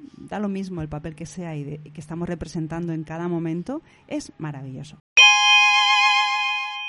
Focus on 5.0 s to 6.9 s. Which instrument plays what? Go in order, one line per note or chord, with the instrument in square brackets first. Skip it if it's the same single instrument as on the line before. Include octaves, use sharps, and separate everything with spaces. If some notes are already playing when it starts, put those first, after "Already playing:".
[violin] G#5 C6 [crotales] D#7 G7